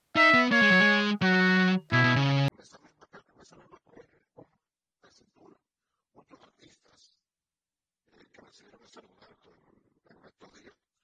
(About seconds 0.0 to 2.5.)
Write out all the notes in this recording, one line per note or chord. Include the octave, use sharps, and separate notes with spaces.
D#4 E5
B3
A#3 C#5
G#3
F#3
G#3
F#3 F#4
B2 E4
B2
C#3